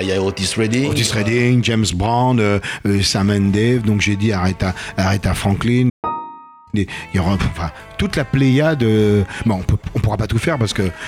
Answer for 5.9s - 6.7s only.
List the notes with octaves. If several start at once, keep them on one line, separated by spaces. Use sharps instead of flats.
A#5 D#6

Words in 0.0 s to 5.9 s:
il y a Otis Redding. Otis Redding, James Brown, euh, euh, Sam and Dave, donc j'ai dit Aretha, Aretha Franklin,